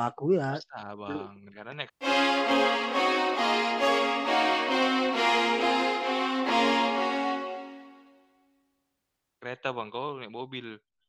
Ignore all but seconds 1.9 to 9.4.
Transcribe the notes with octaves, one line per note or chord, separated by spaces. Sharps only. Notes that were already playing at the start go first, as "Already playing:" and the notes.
C#4 F4 G#4 C5
A#3 C#4 G#4 C5
C4 D#4 F#4 C#5
A#3 F4 G#4 D#5
A#3 C#4 G#4 C#5
A#3 D#4 F#4 C#5
C4 F#4 C5
A#3 F4 G#4 A#4
C4 F4 G#4
C4 F#4
A#3 C#4 F4 G#4 A#4
C#4 F#4